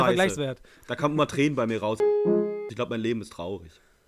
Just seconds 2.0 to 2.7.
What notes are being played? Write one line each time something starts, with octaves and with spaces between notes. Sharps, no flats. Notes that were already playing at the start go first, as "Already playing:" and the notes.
Already playing: G#4
F3 G#3